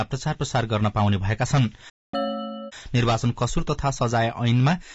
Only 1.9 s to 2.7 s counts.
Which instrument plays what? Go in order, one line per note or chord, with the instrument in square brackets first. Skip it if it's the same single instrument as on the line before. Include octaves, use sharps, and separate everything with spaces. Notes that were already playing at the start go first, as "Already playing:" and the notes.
[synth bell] A3 C#5 E6 F#7